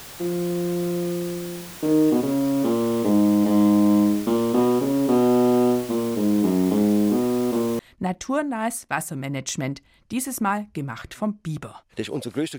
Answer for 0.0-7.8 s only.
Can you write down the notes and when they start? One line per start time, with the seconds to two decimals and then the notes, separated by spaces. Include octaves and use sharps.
0.20 F3
1.83 D#3
2.12 B2
2.23 C#3
2.64 A#2
3.04 G#2
3.45 G#2
4.26 A#2
4.54 B2
4.81 C#3
5.08 B2
5.89 A#2
6.16 G#2
6.44 F#2
6.71 G#2
7.11 B2
7.52 A#2